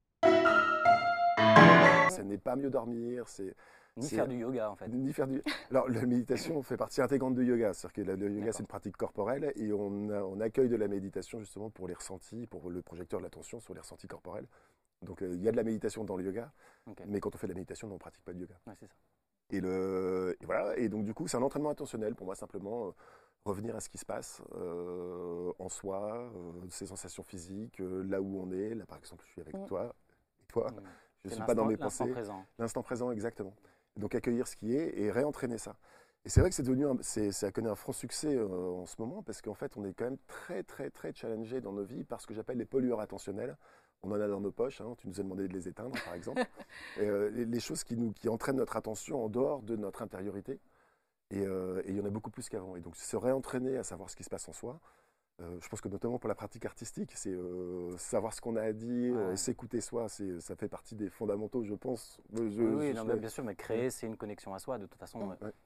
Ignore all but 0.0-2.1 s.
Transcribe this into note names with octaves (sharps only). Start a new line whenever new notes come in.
E4 F#4 E5
D#5 E6 F6
F5
A2
F1 A#1 E3 F#5 C6 G#6
C#5 A5 C#6 B6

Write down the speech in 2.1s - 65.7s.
ça n'est pas mieux dormir, c'est Ni faire du yoga, en fait. ni faire du. Alors, la méditation fait partie intégrante du yoga. C'est-à-dire que le yoga, c'est une pratique corporelle et on, a- on accueille de la méditation justement pour les ressentis, pour le projecteur de l'attention sur les ressentis corporels. Donc, euh, il y a de la méditation dans le yoga, mais quand on fait de la méditation, on ne pratique pas de yoga. Ouais, c'est ça. Et, le, et voilà. Et donc, du coup, c'est un entraînement intentionnel pour moi, simplement euh, revenir à ce qui se passe euh, en soi, ses sensations physiques, là où on est. Là, par exemple, je suis avec Mm. toi et toi. Mm. Je ne suis pas dans l'instant- mes l'instant pensées. présent. L'instant présent, exactement. Donc accueillir ce qui est et réentraîner ça. Et c'est vrai que c'est devenu, un- c'est, ça connaît un franc succès euh, en ce moment parce qu'en fait, on est quand même très, très, très challengé dans nos vies par ce que j'appelle les pollueurs attentionnels. On en a dans nos poches. hein. Tu nous as demandé de les éteindre, par exemple. Et, euh, les, les choses qui nous, qui entraînent notre attention en dehors de notre intériorité. Et, euh, et il y en a beaucoup plus qu'avant. Et donc se réentraîner à savoir ce qui se passe en soi. Euh, je pense que notamment pour la pratique artistique, c'est euh, savoir ce qu'on a à dire, Ouais. euh, s'écouter soi, c'est, ça fait partie des fondamentaux, je pense. Je- Oui, je- je non, mais bien sûr, mais créer, c'est une connexion à soi. De toute façon, Ouais.